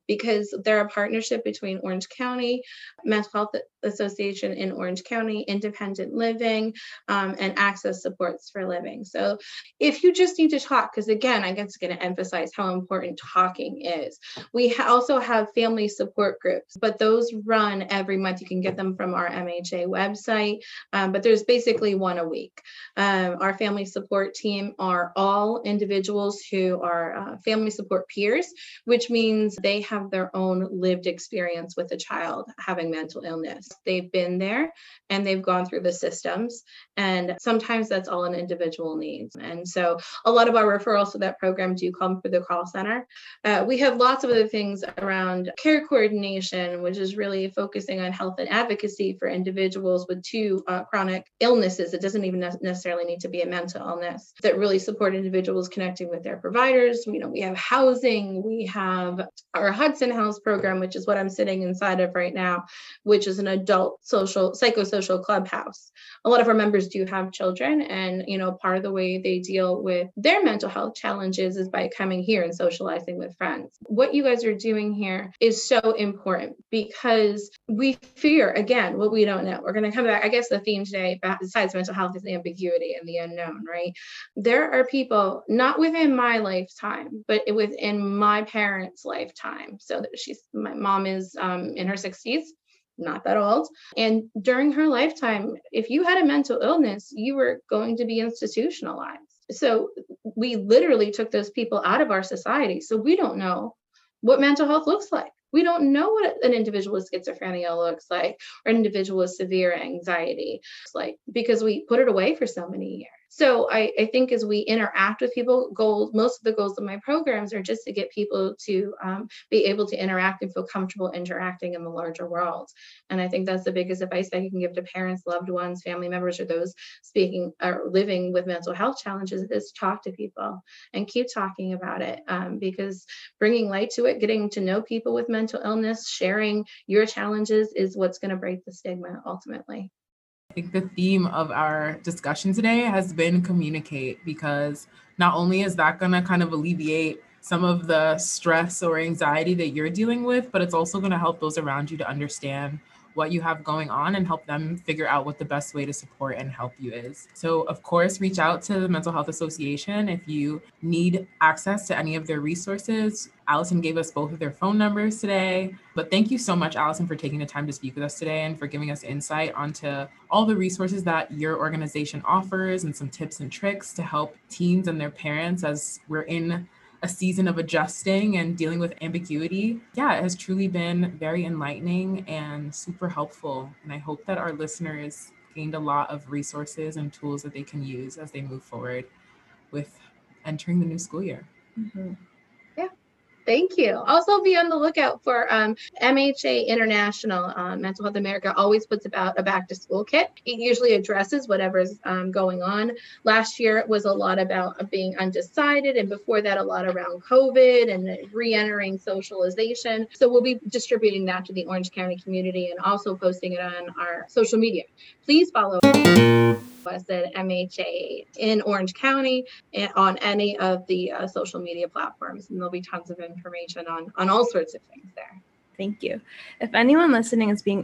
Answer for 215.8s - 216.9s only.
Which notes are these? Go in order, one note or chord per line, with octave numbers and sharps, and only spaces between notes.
C#4
D4
F3
A#2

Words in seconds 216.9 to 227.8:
us at MHA in Orange County on any of the uh, social media platforms, and there'll be tons of information on, on all all sorts of things there. Thank you. If anyone listening is being